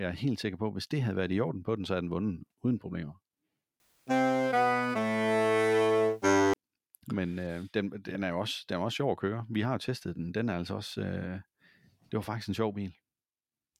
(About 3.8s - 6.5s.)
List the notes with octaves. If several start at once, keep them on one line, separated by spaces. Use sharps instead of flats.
C3 C4
B2 B3
A2 A3
G2 G3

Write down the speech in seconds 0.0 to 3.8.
Jeg er helt sikker på, at hvis det havde været i orden på den, så havde den vundet uden problemer.